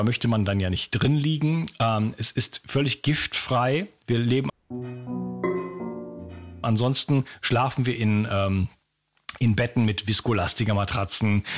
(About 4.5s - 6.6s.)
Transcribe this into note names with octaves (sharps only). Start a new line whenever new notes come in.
B2
F#3 B3
F3 F#4
A#3 D4
F2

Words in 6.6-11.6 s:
ansonsten, schlafen wir in ähm, in Betten mit viskolastiger Matratzen,